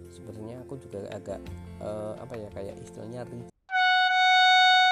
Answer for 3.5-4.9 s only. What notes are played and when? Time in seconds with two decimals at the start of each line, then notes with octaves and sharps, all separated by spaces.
3.71 F#5
4.10 F#5